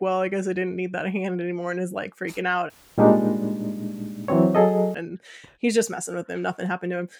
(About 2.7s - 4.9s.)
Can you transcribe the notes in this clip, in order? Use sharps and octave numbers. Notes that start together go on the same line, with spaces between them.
A#2 G3 G#3 D4 D#4
E3 F#3 C4 C#5
F#3 G#4 A4 D#5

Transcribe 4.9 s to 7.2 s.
And he's just messing with him. Nothing happened to him.